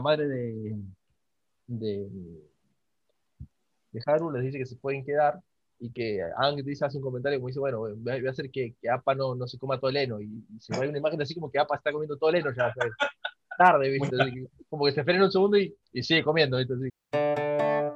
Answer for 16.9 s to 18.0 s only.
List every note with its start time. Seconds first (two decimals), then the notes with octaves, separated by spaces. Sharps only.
17.13 D3
17.36 D3
17.59 A3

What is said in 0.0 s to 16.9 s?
madre de, de, de Haru les dice que se pueden quedar y que Ang dice, hace un comentario como dice, bueno, voy a hacer que, que Appa no, no se coma todo el heno. Y, y se ve una imagen así como que Appa está comiendo todo el heno ya, ¿sabes? tarde, ¿viste? Que como que se frena un segundo y, y sigue comiendo, ¿viste? Así